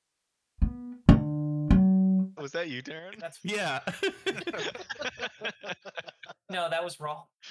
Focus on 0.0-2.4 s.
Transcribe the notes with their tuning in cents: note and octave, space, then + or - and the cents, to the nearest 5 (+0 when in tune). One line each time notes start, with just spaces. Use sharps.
B3 -15
D3 +25
F#3 +40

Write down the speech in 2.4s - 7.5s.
Was that you, Darren? That's Yeah. no, that was raw.